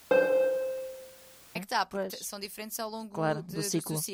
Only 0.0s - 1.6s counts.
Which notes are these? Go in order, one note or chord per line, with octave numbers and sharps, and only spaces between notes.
C5